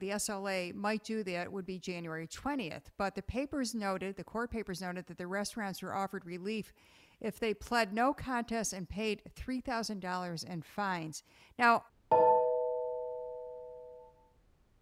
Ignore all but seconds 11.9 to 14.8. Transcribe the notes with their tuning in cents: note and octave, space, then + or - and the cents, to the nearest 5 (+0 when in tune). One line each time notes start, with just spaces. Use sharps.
B4 +0 D#5 +30 A5 +10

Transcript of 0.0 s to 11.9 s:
the SLA, might do that would be January 20th. But the papers noted, the court papers noted that the restaurants were offered relief if they pled no contest and paid $3,000 in fines. Now,